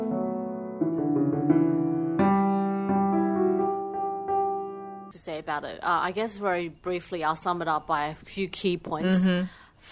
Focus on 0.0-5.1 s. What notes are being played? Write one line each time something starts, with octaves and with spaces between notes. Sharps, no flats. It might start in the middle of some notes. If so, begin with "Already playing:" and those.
Already playing: A3 B3
F#3
E3
D3
C#3
D3
E3
G3
G3
E4
F#4
G4
G4
G4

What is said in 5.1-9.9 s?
to say about it. Uh, I guess very briefly, I'll sum it up by a few key points.